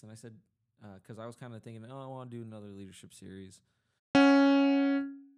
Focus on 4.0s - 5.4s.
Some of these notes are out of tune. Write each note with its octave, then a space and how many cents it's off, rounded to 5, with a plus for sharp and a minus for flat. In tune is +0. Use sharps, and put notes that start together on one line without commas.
C#4 +0 F#5 +0